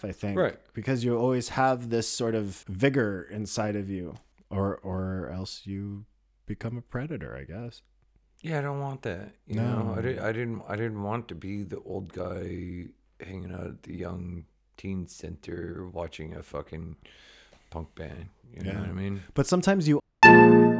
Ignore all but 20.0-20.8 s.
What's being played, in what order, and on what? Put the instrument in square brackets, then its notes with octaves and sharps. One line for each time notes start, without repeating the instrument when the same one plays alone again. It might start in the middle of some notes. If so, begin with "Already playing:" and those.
[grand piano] A#2 F3 G#3 [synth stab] A5